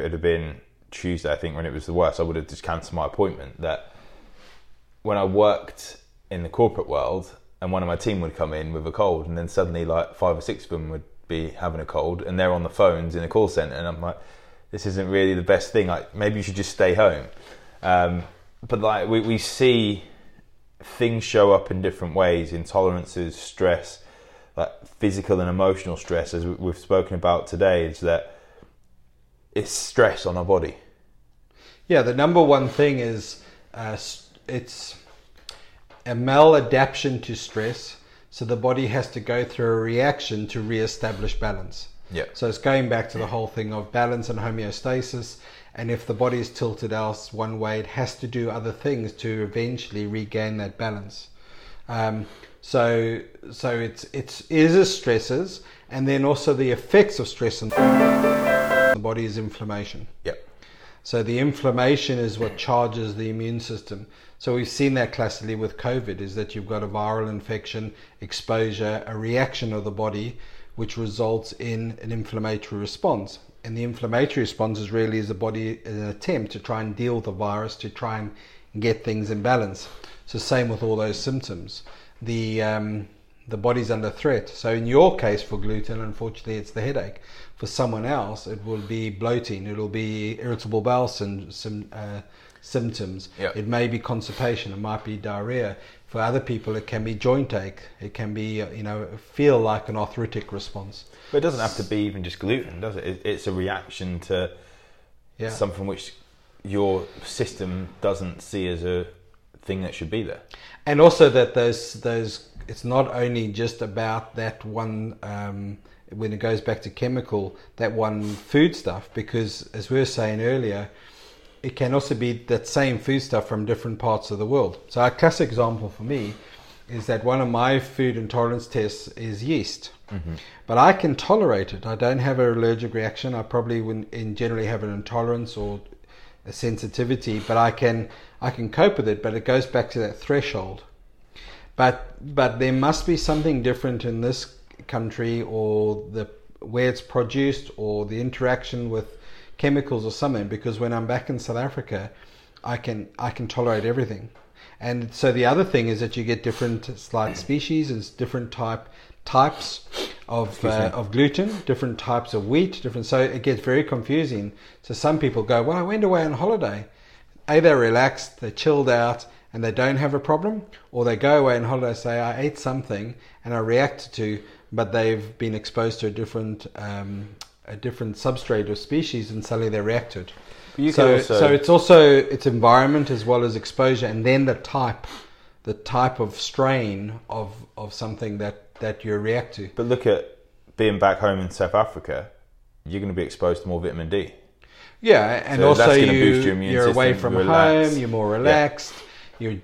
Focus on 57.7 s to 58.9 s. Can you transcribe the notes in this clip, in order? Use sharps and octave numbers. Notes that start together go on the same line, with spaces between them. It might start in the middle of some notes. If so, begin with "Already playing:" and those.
D5
D2 C3 A3 C4 G4 C5
E5
A4 D5
A4 D5
D5
C5 E5
C5 E5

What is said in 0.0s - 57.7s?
it had been Tuesday, I think when it was the worst, I would have just cancelled my appointment. That when I worked in the corporate world, and one of my team would come in with a cold, and then suddenly like five or six of them would be having a cold, and they're on the phones in a call center, and I'm like, this isn't really the best thing. Like maybe you should just stay home. Um, but like we, we see things show up in different ways intolerances stress like physical and emotional stress as we- we've spoken about today is that it's stress on our body Yeah, the number one thing is uh, it's a maladaptation to stress. So the body has to go through a reaction to re-establish balance. yeah So it's going back to the whole thing of balance and homeostasis. And if the body is tilted else one way, it has to do other things to eventually regain that balance. Um, so so it's it's it is a stresses, and then also the effects of stress on